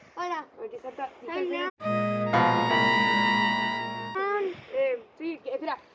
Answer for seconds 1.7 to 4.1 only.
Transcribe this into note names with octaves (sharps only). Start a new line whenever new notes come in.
A#2 G#3 D#5
B2 F3 F5 A#5
C2 B5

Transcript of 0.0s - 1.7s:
Hola. Que salta-.